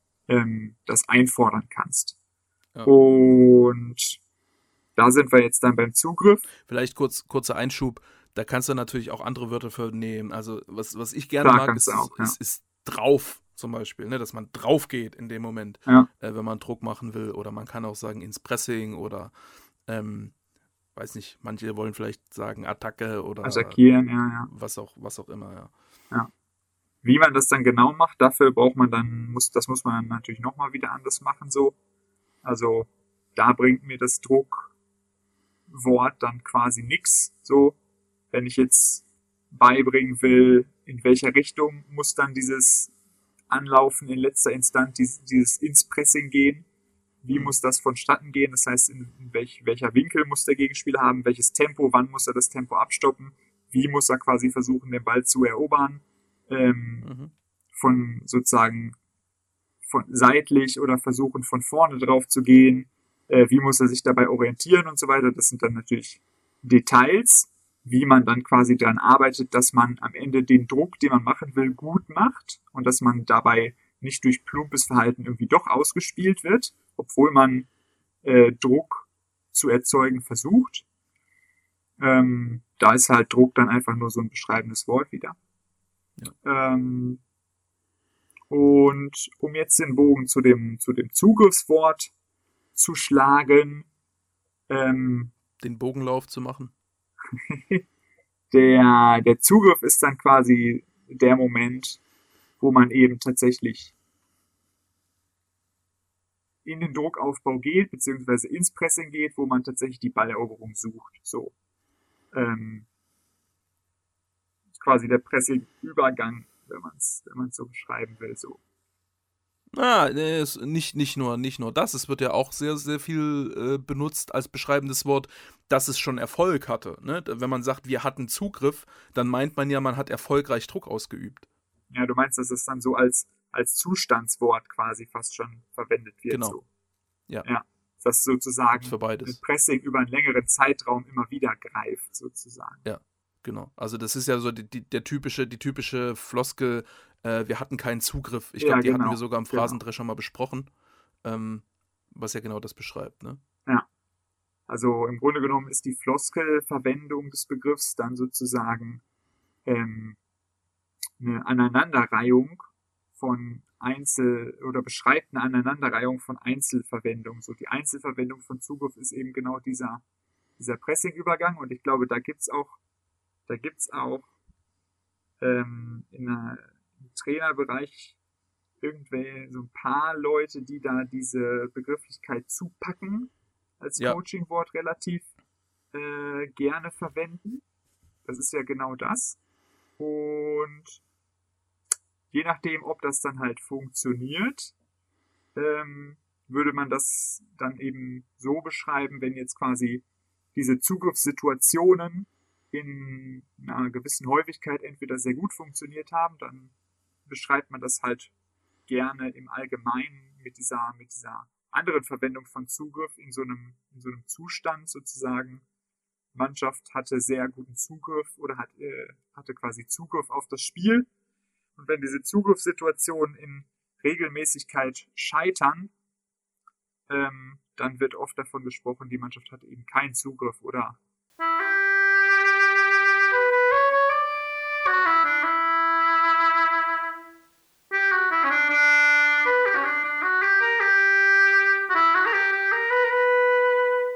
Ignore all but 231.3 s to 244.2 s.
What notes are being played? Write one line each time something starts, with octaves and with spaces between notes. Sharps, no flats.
E4
G4
B4
B4
C#5
C#5
D5
F#4
E4
D4
E4
G4
F#4
E4
C#4
D4
D4
B4
G4
C#4
D4
D4
F#4
G4
A#4
G4
F#4
E4
F#4
A#4
G4
G4
A#4
B4
A#4
B4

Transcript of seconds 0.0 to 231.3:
ähm, das einfordern kannst. Ja. Und da sind wir jetzt dann beim Zugriff. Vielleicht kurz, kurzer Einschub. Da kannst du natürlich auch andere Wörter für nehmen. Also, was, was ich gerne da mag, ist, auch, ja. ist, ist, drauf zum Beispiel, ne? dass man drauf geht in dem Moment, ja. äh, wenn man Druck machen will. Oder man kann auch sagen ins Pressing oder, ähm, weiß nicht, manche wollen vielleicht sagen Attacke oder Attackieren, ja, ja. Was auch, was auch immer, ja. Ja. Wie man das dann genau macht, dafür braucht man dann, muss, das muss man natürlich nochmal wieder anders machen, so. Also, da bringt mir das Druckwort dann quasi nix, so wenn ich jetzt beibringen will, in welcher Richtung muss dann dieses Anlaufen in letzter Instanz, dieses, dieses ins Pressing gehen, wie muss das vonstatten gehen, das heißt, in, in welch, welcher Winkel muss der Gegenspieler haben, welches Tempo, wann muss er das Tempo abstoppen, wie muss er quasi versuchen, den Ball zu erobern, ähm, mhm. von sozusagen von seitlich oder versuchen von vorne drauf zu gehen, äh, wie muss er sich dabei orientieren und so weiter. Das sind dann natürlich Details, wie man dann quasi daran arbeitet, dass man am Ende den Druck, den man machen will, gut macht und dass man dabei nicht durch plumpes Verhalten irgendwie doch ausgespielt wird, obwohl man äh, Druck zu erzeugen versucht. Ähm, da ist halt Druck dann einfach nur so ein beschreibendes Wort wieder. Ja. Ähm, und um jetzt den Bogen zu dem, zu dem Zugriffswort zu schlagen, ähm, den Bogenlauf zu machen. der, der Zugriff ist dann quasi der Moment, wo man eben tatsächlich in den Druckaufbau geht, beziehungsweise ins Pressing geht, wo man tatsächlich die Balleroberung sucht. So. Ähm, quasi der Pressing-Übergang, wenn man es wenn man's so beschreiben will. So. Ah, nee, nicht, nicht, nur, nicht nur das, es wird ja auch sehr, sehr viel äh, benutzt als beschreibendes Wort, dass es schon Erfolg hatte. Ne? Wenn man sagt, wir hatten Zugriff, dann meint man ja, man hat erfolgreich Druck ausgeübt. Ja, du meinst, dass es dann so als, als Zustandswort quasi fast schon verwendet wird. Genau. So. Ja. ja. Das sozusagen für beides. Pressing über einen längeren Zeitraum immer wieder greift, sozusagen. Ja. Genau. Also das ist ja so die, die, der typische, die typische Floskel, äh, wir hatten keinen Zugriff. Ich glaube, ja, die genau. hatten wir sogar im genau. Phrasendrescher genau. mal besprochen, ähm, was ja genau das beschreibt, ne? Ja. Also im Grunde genommen ist die Floskelverwendung des Begriffs dann sozusagen ähm, eine Aneinanderreihung von Einzel- oder beschreibt eine Aneinanderreihung von Einzelverwendung. So die Einzelverwendung von Zugriff ist eben genau dieser, dieser Pressing-Übergang und ich glaube, da gibt's auch da gibt's auch ähm, in der, im Trainerbereich irgendwelche so ein paar Leute, die da diese Begrifflichkeit zupacken als ja. Coaching-Wort relativ äh, gerne verwenden. Das ist ja genau das. Und je nachdem, ob das dann halt funktioniert, ähm, würde man das dann eben so beschreiben, wenn jetzt quasi diese Zugriffssituationen in einer gewissen Häufigkeit entweder sehr gut funktioniert haben, dann beschreibt man das halt gerne im Allgemeinen mit dieser, mit dieser anderen Verwendung von Zugriff in so einem, in so einem Zustand sozusagen. Mannschaft hatte sehr guten Zugriff oder hat, äh, hatte quasi Zugriff auf das Spiel. Und wenn diese Zugriffssituationen in Regelmäßigkeit scheitern, ähm, dann wird oft davon gesprochen, die Mannschaft hatte eben keinen Zugriff oder